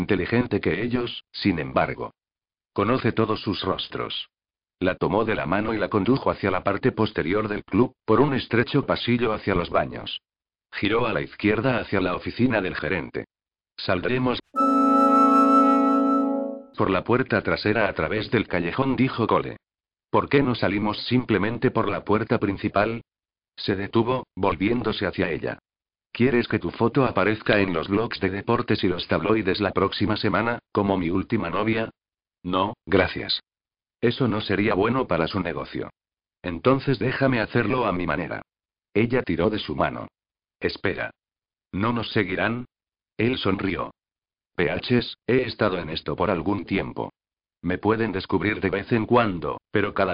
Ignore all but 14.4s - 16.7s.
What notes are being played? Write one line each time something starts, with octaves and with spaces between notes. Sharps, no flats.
A3 B3 C#4 E6